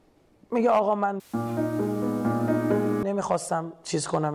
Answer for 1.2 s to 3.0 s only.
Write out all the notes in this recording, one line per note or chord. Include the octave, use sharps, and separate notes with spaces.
A#2
D#4
G#3
B3
A#2
D#4
G#3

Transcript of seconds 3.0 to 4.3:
نمی‌خواستم چیز کنم